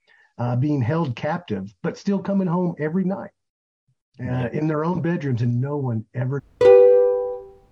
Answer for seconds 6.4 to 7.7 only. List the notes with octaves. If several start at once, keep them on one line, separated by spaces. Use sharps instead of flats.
G4 B4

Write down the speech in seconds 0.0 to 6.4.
uh, being held captive, but still coming home every night uh, in their own bedrooms and no one ever